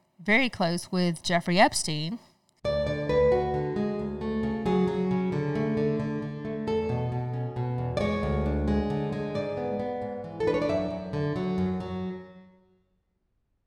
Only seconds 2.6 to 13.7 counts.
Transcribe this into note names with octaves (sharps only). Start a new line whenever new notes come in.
D2 D5
D3 D5
D2 B4
D2 F#4
D3
G#3
D2
A3
C#3
F#3 G#4
F#3
C#3
D3
A3
D3
D3
D3
A3
E2 A4
B2
B2
C#4
B2
E2
D5
G#3 C#5
D2
D4
G#3
D3
G#3
G#2 D5
B3
B3
G#2
E3
A4
D4 B4
C#5
D5
F#2 E5
F#2
D3
F#3
F#2
F#3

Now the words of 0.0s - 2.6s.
very close with Jeffrey Epstein.